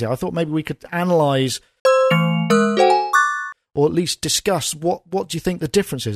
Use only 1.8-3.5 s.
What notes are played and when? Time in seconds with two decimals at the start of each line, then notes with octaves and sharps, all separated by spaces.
1.85 C5 C6 E6
2.10 E3 A3 C#7 F7
2.50 G#3 A#4 D#6 E6 F#6
2.77 F#4 A4 C5 F#5 G5
2.90 G#5
3.13 C#6 D6 F#6 A6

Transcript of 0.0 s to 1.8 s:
here. I thought maybe we could analyze